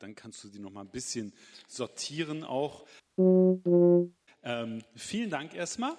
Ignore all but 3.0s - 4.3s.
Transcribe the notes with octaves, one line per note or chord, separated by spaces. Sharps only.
F#3
F3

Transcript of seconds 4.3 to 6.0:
Ähm, vielen Dank erstmal.